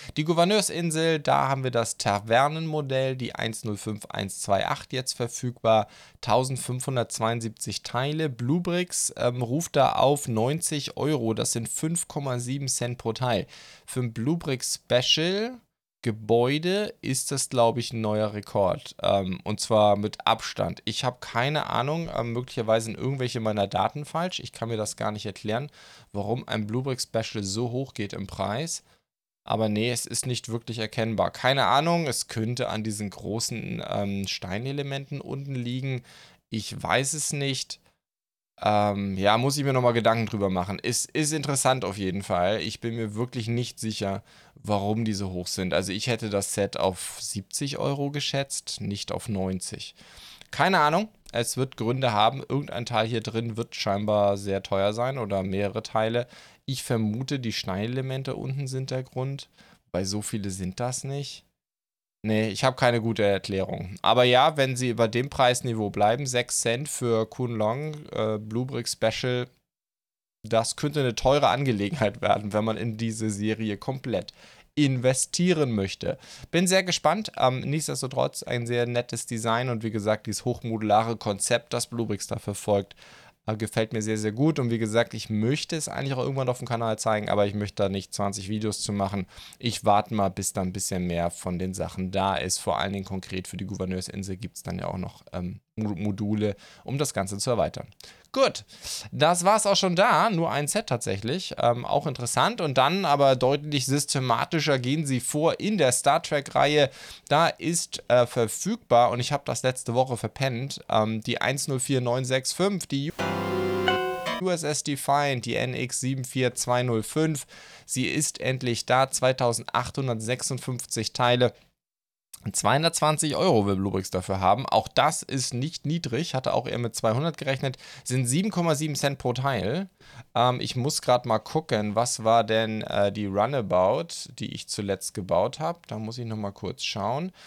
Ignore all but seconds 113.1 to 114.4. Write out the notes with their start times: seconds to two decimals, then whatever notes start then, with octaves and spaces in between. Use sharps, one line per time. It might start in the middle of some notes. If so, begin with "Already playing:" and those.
113.19 G2 E3 F#3 C4 F4 B4
113.48 F#4
113.88 C5 F#5
114.26 A#3 E4 C5 D5 D#5 C#6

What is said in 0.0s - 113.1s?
Die Gouverneursinsel, da haben wir das Tavernenmodell, die 105128 jetzt verfügbar. 1572 Teile. Bluebricks ähm, ruft da auf 90 Euro. Das sind 5,7 Cent pro Teil. Für ein Bluebricks Special Gebäude ist das, glaube ich, ein neuer Rekord. Ähm, und zwar mit Abstand. Ich habe keine Ahnung, ähm, möglicherweise sind irgendwelche meiner Daten falsch. Ich kann mir das gar nicht erklären, warum ein Bluebrick Special so hoch geht im Preis. Aber nee, es ist nicht wirklich erkennbar. Keine Ahnung, es könnte an diesen großen ähm, Steinelementen unten liegen. Ich weiß es nicht. Ähm, ja, muss ich mir nochmal Gedanken drüber machen. Ist, ist interessant auf jeden Fall. Ich bin mir wirklich nicht sicher, warum die so hoch sind. Also ich hätte das Set auf 70 Euro geschätzt, nicht auf 90. Keine Ahnung. Es wird Gründe haben. Irgendein Teil hier drin wird scheinbar sehr teuer sein oder mehrere Teile. Ich vermute, die Steinelemente unten sind der Grund. Weil so viele sind das nicht. Nee, ich habe keine gute Erklärung. Aber ja, wenn sie über dem Preisniveau bleiben, 6 Cent für Kunlong äh, Bluebrick Special, das könnte eine teure Angelegenheit werden, wenn man in diese Serie komplett investieren möchte. Bin sehr gespannt. Ähm, nichtsdestotrotz ein sehr nettes Design und wie gesagt, dieses hochmodulare Konzept, das Bluebricks da verfolgt, Äh, gefällt mir sehr, sehr gut. Und wie gesagt, ich möchte es eigentlich auch irgendwann auf dem Kanal zeigen, aber ich möchte da nicht 20 Videos zu machen. Ich warte mal, bis da ein bisschen mehr von den Sachen da ist. Vor allen Dingen konkret für die Gouverneursinsel gibt es dann ja auch noch ähm, Module, um das Ganze zu erweitern. Gut, das war es auch schon da, nur ein Set tatsächlich, ähm, auch interessant und dann aber deutlich systematischer gehen sie vor in der Star Trek-Reihe. Da ist äh, verfügbar und ich habe das letzte Woche verpennt, ähm, die 104965, die